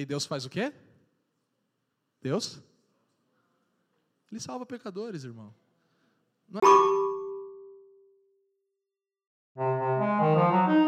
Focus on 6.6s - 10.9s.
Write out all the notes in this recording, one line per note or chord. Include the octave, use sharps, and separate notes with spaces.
G4 A5 B5 C#6 D6
C3
C3
G#3
D#3
F3
F#3
D#4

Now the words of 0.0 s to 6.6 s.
Deus faz o quê? Deus? Ele salva pecadores, irmão. Não